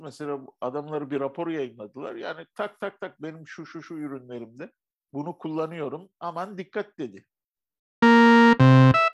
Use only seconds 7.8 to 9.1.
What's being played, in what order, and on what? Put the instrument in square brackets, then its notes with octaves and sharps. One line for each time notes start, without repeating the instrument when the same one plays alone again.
[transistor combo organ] A#3
C3
E5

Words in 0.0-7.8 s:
Mesela adamları bir rapor yayınladılar. Yani tak tak tak benim şu şu şu ürünlerimde bunu kullanıyorum. Aman dikkat dedi.